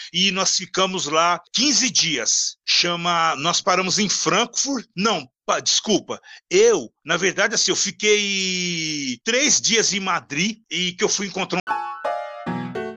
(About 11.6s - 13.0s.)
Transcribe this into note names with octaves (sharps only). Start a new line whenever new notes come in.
G#5 A5 C#6 E6 F#6
D5 D#5 F5 G#5
B2 E3 F#3
A3 F#4